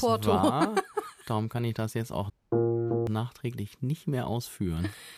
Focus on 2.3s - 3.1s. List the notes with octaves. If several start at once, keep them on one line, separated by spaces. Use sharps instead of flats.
A#2
A#2